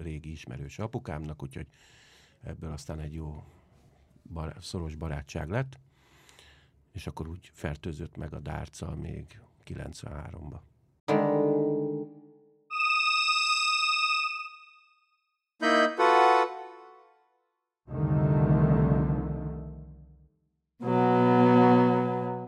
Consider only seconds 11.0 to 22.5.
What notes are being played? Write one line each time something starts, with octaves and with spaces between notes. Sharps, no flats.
D3 D#3 G3 G#3
D#6 E7
A#3 D#4 E4 D#5 B5 G6
F4 F#4 A4 B4 F#5
C2 F2 D3 D#3 A3
B2 F#3 B3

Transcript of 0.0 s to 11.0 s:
régi ismerős apukámnak, úgyhogy ebből aztán egy jó bar- szoros barátság lett, és akkor úgy fertőzött meg a dárccal még 93-ba.